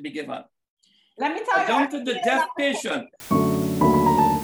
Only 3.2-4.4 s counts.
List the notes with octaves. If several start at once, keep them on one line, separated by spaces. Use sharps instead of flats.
F#2 D3 F#3 A3 C#6
D#2 D3 F#3 A3 B5
B5
A#5
A5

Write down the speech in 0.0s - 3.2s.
be given. Let me tell Down you, to the deaf patient.